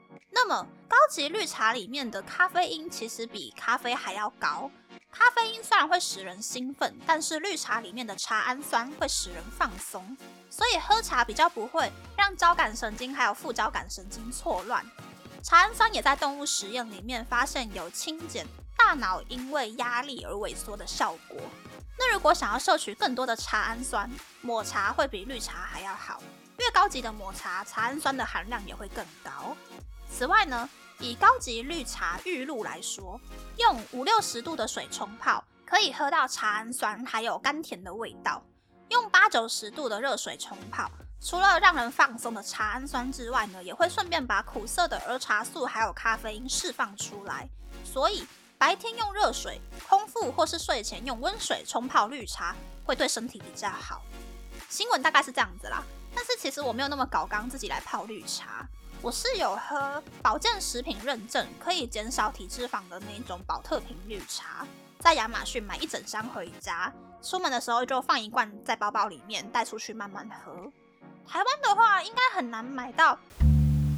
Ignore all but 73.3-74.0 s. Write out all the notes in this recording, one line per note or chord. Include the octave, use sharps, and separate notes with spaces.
D2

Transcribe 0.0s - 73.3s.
那么高级绿茶里面的咖啡因其实比咖啡还要高。咖啡因虽然会使人兴奋，但是绿茶里面的茶氨酸会使人放松，所以喝茶比较不会让交感神经还有副交感神经错乱。茶氨酸也在动物实验里面发现有清减大脑因为压力而萎缩的效果。那如果想要摄取更多的茶氨酸，抹茶会比绿茶还要好。越高级的抹茶，茶氨酸的含量也会更高。此外呢，以高级绿茶玉露来说，用五六十度的水冲泡，可以喝到茶氨酸还有甘甜的味道；用八九十度的热水冲泡，除了让人放松的茶氨酸之外呢，也会顺便把苦涩的儿茶素还有咖啡因释放出来。所以白天用热水，空腹或是睡前用温水冲泡绿茶，会对身体比较好。新闻大概是这样子啦，但是其实我没有那么搞刚自己来泡绿茶。我是有喝保健食品认证，可以减少体脂肪的那种保特瓶绿茶，在亚马逊买一整箱回家，出门的时候就放一罐在包包里面，带出去慢慢喝。台湾的话，应该很难买到